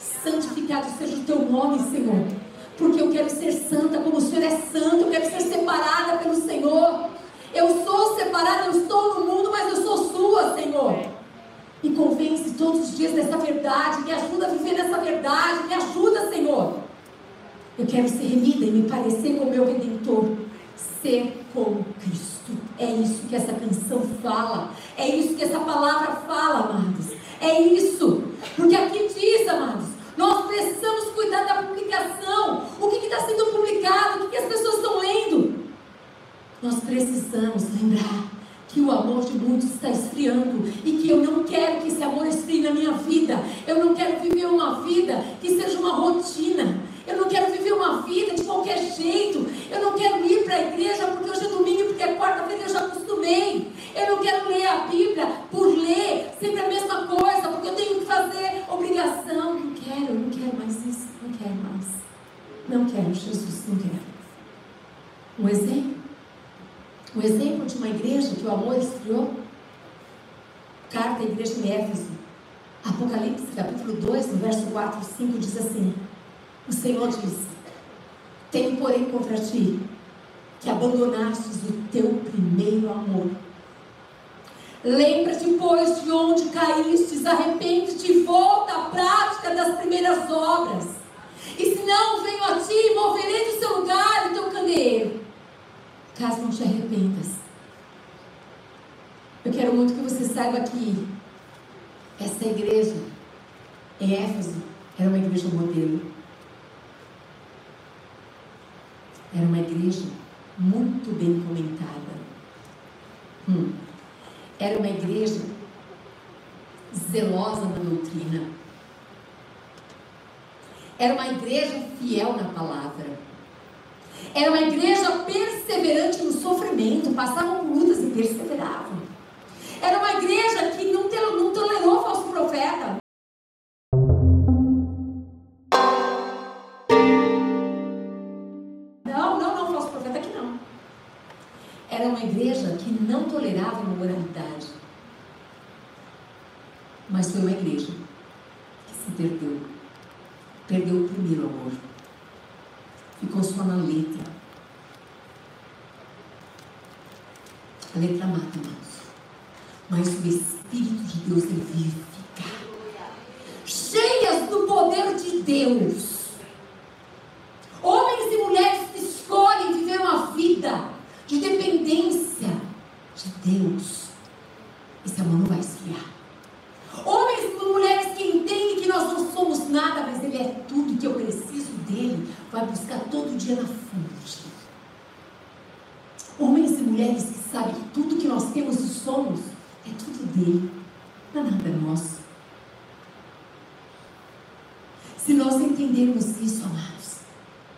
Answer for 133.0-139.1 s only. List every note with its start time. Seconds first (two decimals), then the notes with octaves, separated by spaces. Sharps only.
133.93 C3
134.09 F2
134.48 C4
135.72 G3 B3 C4
136.90 G3 C4 D4 A4 A#4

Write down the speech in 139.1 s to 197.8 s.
Não, não, não, falso profeta aqui não. Era uma igreja que não tolerava imoralidade. Mas foi uma igreja que se perdeu. Perdeu o primeiro amor. Ficou só na letra. A letra mata, irmãos. Mas o Espírito de Deus ele vivifica. Cheias do poder de Deus. Homens e mulheres que escolhem viver uma vida de dependência de Deus. Esse amor não vai esfriar. Homens e mulheres que entendem que nós não somos nada, mas Ele é tudo que eu preciso dele, vai buscar todo dia na fonte. Homens e mulheres que sabem que tudo que nós temos e somos é tudo dele, não é nada nosso. Se nós entendermos isso, amados,